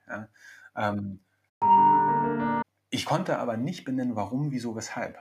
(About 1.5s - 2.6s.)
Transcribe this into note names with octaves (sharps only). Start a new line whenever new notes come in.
G3 A#5
D3
D3
A#3
A#3
D4